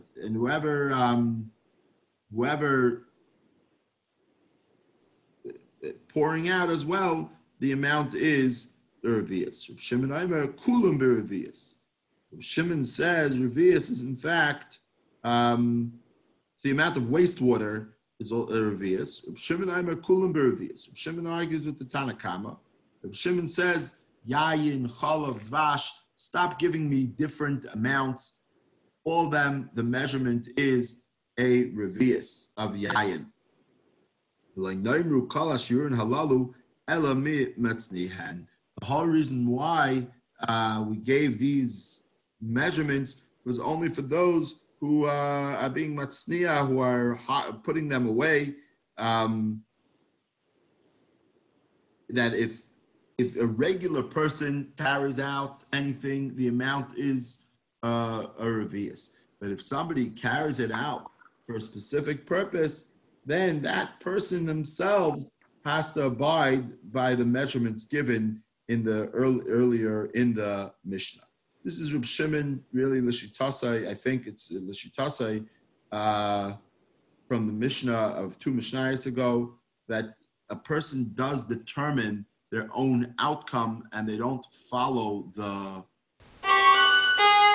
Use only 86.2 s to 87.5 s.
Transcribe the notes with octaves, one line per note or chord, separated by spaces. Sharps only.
G4 C#6
F#6
G#4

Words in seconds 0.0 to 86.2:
and whoever um, whoever pouring out as well, the amount is the revius. Shimon Aimer kulam berevius. Shimon says revius is in fact um, the amount of wastewater is a revius. Shimon Aimer kulam berevius. Shimon argues with the Tanna Kamma. Shimon says yayin chalav dvash. Stop giving me different amounts. All of them, the measurement is a revius of yayin. The whole reason why uh, we gave these measurements was only for those who uh, are being matzniya, who are hot, putting them away. Um, that if if a regular person carries out anything, the amount is uh, a revius. But if somebody carries it out for a specific purpose, then that person themselves has to abide by the measurements given in the early, earlier in the Mishnah. This is Reb Shimon, really Lishitasai. I think it's Lishitasai uh, from the Mishnah of two Mishnahs ago that a person does determine their own outcome and they don't follow the